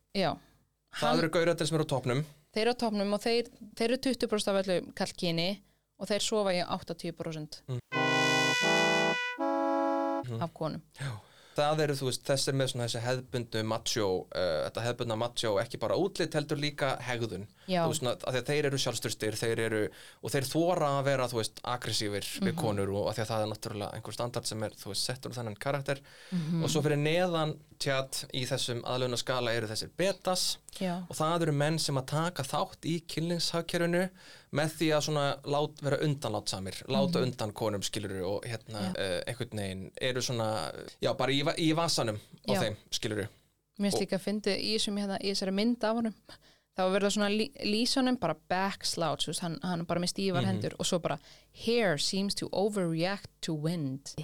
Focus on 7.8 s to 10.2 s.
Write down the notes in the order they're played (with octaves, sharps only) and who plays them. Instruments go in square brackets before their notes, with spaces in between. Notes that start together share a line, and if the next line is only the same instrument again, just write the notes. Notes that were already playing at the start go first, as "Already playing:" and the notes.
[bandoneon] C3 D#3 C6 [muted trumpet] B4
[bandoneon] E3 G3 A3
C#4 E4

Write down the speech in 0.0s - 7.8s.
Já, Það eru gauröðir sem eru á topnum. þeir eru á topnum og þeir, þeir eru 20% af öllu kallkyni og þeir sofa í 80%